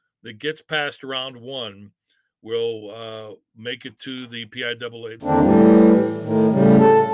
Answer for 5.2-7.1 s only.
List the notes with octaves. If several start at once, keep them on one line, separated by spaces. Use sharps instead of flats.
E2 D3 D#3 A#3 C4 D4
A2 E3 G3
A2 D#3
A2 C#3 G3
A4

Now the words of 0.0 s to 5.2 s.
that gets past round one will uh, make it to the PIAA.